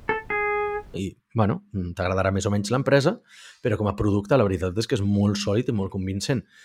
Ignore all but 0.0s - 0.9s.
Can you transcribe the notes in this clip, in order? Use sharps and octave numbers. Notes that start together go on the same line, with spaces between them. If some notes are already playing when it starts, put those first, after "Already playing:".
A4
G#4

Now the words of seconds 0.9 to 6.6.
I, bueno, t'agradarà més o menys l'empresa, però com a producte la veritat és que és molt sòlid i molt convincent.